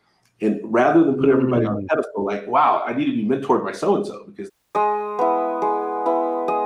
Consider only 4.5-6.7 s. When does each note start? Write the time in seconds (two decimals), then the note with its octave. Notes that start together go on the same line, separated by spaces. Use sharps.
4.75 G#3 D#5
5.19 B3 E4
5.62 G#3
6.06 B3 E4
6.48 G#3 D#5